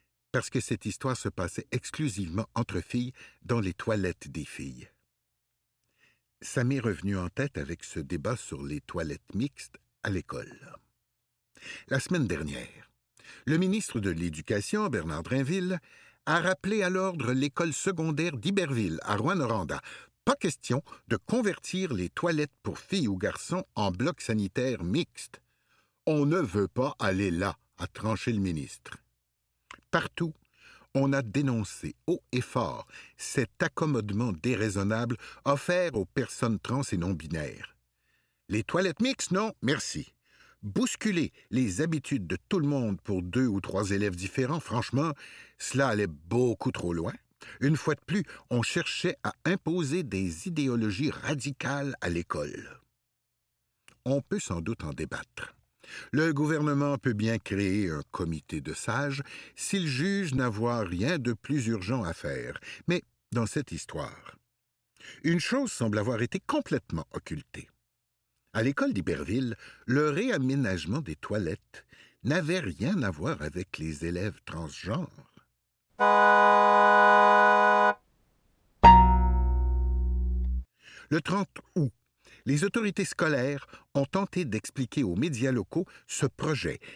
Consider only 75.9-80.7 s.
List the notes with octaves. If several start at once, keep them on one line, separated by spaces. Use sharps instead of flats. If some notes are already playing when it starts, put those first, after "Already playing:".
G#3 B4 F#5
B1 F#3 F4 A#5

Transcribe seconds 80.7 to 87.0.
Le 30 août, les autorités scolaires ont tenté d'expliquer aux médias locaux ce projet